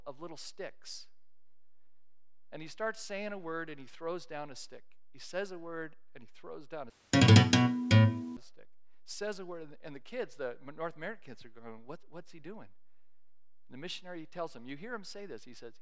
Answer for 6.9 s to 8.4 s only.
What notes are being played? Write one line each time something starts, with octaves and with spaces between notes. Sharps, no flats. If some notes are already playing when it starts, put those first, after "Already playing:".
C#3
B2
A2
B2
B2
A2